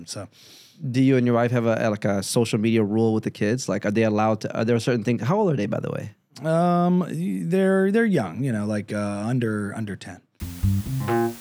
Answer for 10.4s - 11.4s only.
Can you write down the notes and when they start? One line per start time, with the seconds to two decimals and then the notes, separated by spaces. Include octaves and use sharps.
10.41 F2
10.63 G2
10.86 C3
11.00 G#2
11.08 A#2